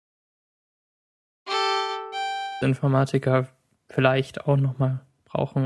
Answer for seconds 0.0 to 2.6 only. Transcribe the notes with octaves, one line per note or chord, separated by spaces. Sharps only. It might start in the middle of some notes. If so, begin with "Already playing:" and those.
G4 A4
G5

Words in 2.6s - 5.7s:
Informatiker vielleicht auch nochmal brauchen